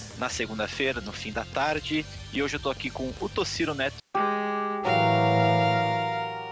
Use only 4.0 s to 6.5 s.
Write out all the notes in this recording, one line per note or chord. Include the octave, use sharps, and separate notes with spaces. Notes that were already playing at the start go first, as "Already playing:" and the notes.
G#3 G4
A2 E3 F#3 A#4 F5